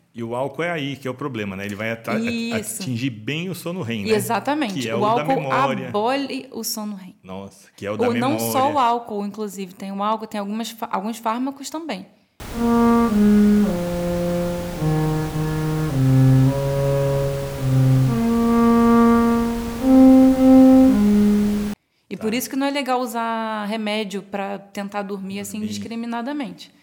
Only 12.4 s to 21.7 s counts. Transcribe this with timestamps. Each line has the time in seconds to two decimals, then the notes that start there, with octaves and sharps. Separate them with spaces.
12.55 A#3
13.12 G#3
13.67 F3
14.78 D#3
15.34 D#3
15.90 C3
16.46 C#3
17.56 C3
18.13 A#3
19.80 C4
20.35 C4
20.91 G#3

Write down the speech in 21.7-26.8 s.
E tá. por isso que não é legal usar remédio para tentar dormir, assim, dormir assim indiscriminadamente.